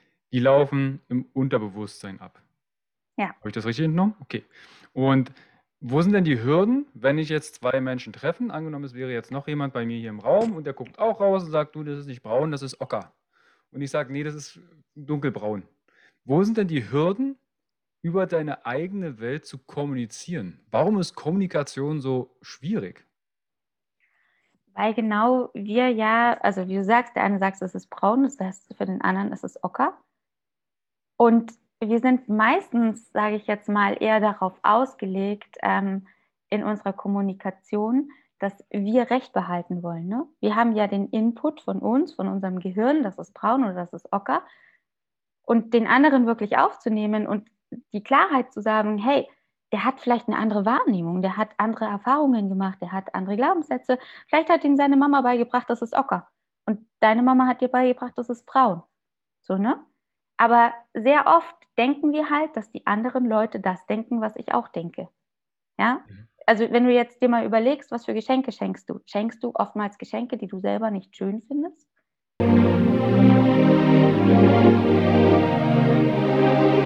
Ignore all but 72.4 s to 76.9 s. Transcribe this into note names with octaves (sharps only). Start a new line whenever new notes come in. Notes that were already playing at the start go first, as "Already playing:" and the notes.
Already playing: G2 F3 A#3
A#2 G3 C4
D#3 G3 C4 D#4
G#2 G3 A#3 C#4 F4
G2 F3 A#3 D#4 G4
C3 D#3 A#3 D#4
C#3 G#3 C4 D#4 G4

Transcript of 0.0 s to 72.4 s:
die laufen im Unterbewusstsein ab. Ja. Habe ich das richtig entnommen? Okay. Und wo sind denn die Hürden, wenn ich jetzt zwei Menschen treffen? Angenommen, es wäre jetzt noch jemand bei mir hier im Raum und der guckt auch raus und sagt, du, das ist nicht braun, das ist ocker. Und ich sage, nee, das ist dunkelbraun. Wo sind denn die Hürden, über deine eigene Welt zu kommunizieren? Warum ist Kommunikation so schwierig? Weil genau wir ja, also wie du sagst, der eine sagt, es ist braun, das heißt für den anderen ist es ocker. Und wir sind meistens, sage ich jetzt mal, eher darauf ausgelegt ähm, in unserer Kommunikation, dass wir Recht behalten wollen. Ne? Wir haben ja den Input von uns, von unserem Gehirn, das ist braun oder das ist ocker. Und den anderen wirklich aufzunehmen und die Klarheit zu sagen, hey, der hat vielleicht eine andere Wahrnehmung, der hat andere Erfahrungen gemacht, der hat andere Glaubenssätze. Vielleicht hat ihm seine Mama beigebracht, das ist ocker. Und deine Mama hat dir beigebracht, das ist braun. So, ne? Aber sehr oft denken wir halt, dass die anderen Leute das denken, was ich auch denke. Ja? Mhm. Also wenn du jetzt dir mal überlegst, was für Geschenke schenkst du? Schenkst du oftmals Geschenke, die du selber nicht schön findest?